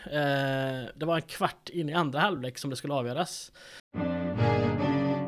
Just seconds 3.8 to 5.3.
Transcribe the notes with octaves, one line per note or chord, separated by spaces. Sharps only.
F2 D4
G1 A#2 A#3 D4 D#4 G#4
C#3 F#3 D4